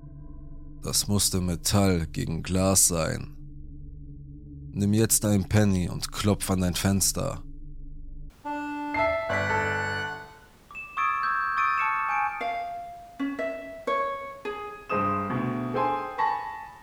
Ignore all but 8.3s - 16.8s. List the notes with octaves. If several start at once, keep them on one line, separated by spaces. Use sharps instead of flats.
D4
E5 A5 C7
G1 D5 F#5 F#6 B6
A4
D6 E7
C#6 D#6 E6 G#6 A6 D7
D6 E6 G6 G#6
C#6 D#6 E6 A6 D7 D#7
A5 D6 F6 C#7 D7 E7
G#5 G6 D7
F5
C#4
E5
C#5
G#4
G2 G#3 C5 D#6 E7
D2 B2
G#4 A4 C5 G5 G#5 C6
G#5 A5 B5 C#6 A#6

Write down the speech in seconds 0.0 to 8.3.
Das musste Metall gegen Glas sein. Nimm jetzt ein Penny und klopf an dein Fenster.